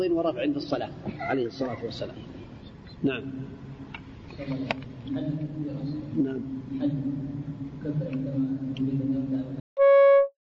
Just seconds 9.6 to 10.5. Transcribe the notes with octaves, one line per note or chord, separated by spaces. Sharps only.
C#5